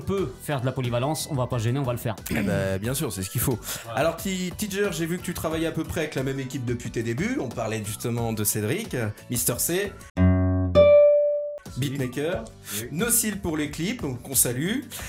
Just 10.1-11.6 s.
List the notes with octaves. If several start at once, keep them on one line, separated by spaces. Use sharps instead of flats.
F#2
D5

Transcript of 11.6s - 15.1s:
beatmaker, Nocil pour les clips, qu'on salue.